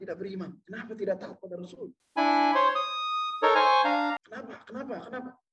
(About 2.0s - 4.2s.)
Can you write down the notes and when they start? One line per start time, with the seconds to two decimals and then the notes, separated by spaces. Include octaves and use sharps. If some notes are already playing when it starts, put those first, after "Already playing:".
2.17 D4 E4 G#5 B5
2.55 C5 C#5 C6
2.75 D#6
3.43 D#4 A4 A#4 C#5
3.55 C5 G#5 C#6
3.85 D4 F5 A#5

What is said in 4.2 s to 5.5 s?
Kenapa? Kenapa? Kenapa?